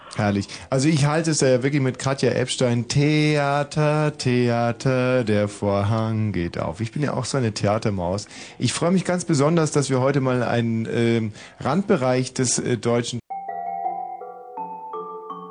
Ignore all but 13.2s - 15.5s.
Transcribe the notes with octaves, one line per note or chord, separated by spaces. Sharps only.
G5
G#4 B4 F5
G5
F4 F#5
G#4 B4
C#4 A5
F4 A4 D6
C#4 C#6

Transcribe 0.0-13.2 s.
Herrlich. Also ich halte es ja wirklich mit Katja Epstein. Theater, Theater, der Vorhang geht auf. Ich bin ja auch so eine Theatermaus. Ich freue mich ganz besonders, dass wir heute mal einen ähm, Randbereich des äh, deutschen